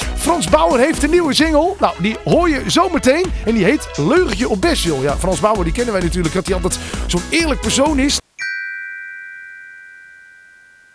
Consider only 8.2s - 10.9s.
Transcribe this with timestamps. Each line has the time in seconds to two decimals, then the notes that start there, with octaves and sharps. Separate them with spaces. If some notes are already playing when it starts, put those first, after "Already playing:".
8.39 F#6 G6 A#6 B6 D7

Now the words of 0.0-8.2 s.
Frans Bauer heeft een nieuwe single. Nou, die hoor je zo meteen. En die heet Leugentje op Bestwil. Ja, Frans Bauer, die kennen wij natuurlijk. Dat hij altijd zo'n eerlijk persoon is.